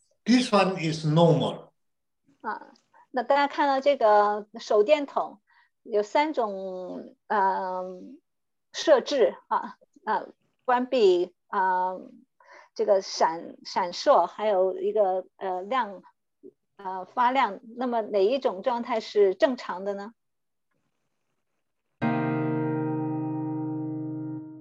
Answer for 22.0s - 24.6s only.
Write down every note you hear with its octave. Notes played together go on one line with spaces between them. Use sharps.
C3 D#3 A#3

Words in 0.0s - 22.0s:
this one is normal? 啊，那大家看到这个手电筒有三种呃设置啊啊，关闭啊、这个闪闪烁，还有一个呃亮呃发亮。那么哪一种状态是正常的呢？